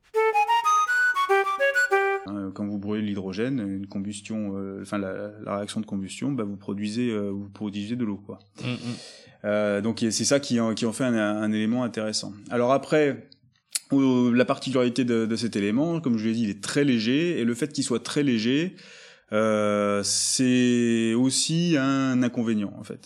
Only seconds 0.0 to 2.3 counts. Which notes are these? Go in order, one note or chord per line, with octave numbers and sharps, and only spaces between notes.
A4
G#5
A#5
D#6
F#6
C#6
G4
D6
C#5
F#6
G4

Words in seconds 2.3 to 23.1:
Hein. Quand vous brûlez de l'hydrogène, une combustion, euh, enfin la, la réaction de combustion, bah, vous produisez, euh, vous produisez de l'eau, quoi. Mm, donc c'est ça qui en, qui en fait un, un élément intéressant. Alors après, la particularité de, de cet élément, comme je l'ai dit, il est très léger, et le fait qu'il soit très léger, euh, c'est aussi un inconvénient en fait.